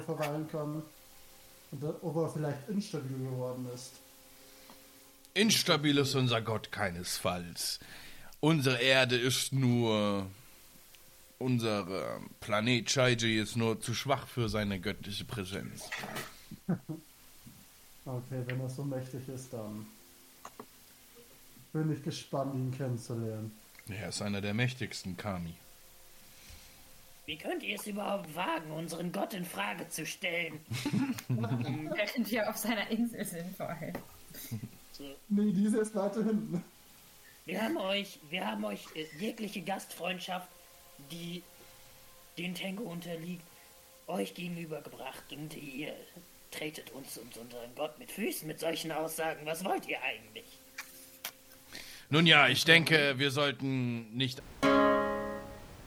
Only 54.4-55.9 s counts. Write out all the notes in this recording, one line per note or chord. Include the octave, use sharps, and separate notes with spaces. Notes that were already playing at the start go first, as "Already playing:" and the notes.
G#2 G#3 C#4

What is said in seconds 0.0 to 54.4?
verweilen kann. Und ob er vielleicht instabil geworden ist. Instabil ist unser Gott keinesfalls. Unsere Erde ist nur. Unser äh, Planet Shaiji ist nur zu schwach für seine göttliche Präsenz. Okay, wenn er so mächtig ist, dann bin ich gespannt, ihn kennenzulernen. Er ist einer der mächtigsten Kami. Wie könnt ihr es überhaupt wagen, unseren Gott in Frage zu stellen? Während wir auf seiner Insel sind, vor allem. Nee, diese ist weiter hinten. Wir haben euch, wir haben euch äh, jegliche Gastfreundschaft, die den Tango unterliegt, euch gegenübergebracht und ihr tretet uns und unseren Gott mit Füßen mit solchen Aussagen. Was wollt ihr eigentlich? Nun ja, ich denke, wir sollten nicht